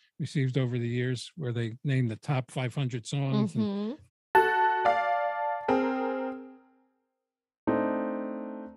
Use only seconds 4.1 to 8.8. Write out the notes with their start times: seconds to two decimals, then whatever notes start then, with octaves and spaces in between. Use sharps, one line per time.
4.35 F#4 A4 A5
4.85 D5 F5
5.68 C4 G#4 A#4
7.67 A3 C4 D4 D#4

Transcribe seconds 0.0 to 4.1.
received over the years where they name the top 500 songs and Mhm.